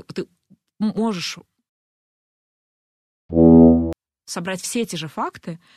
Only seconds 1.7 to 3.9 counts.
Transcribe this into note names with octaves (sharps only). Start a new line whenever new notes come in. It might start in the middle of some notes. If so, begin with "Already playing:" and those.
E2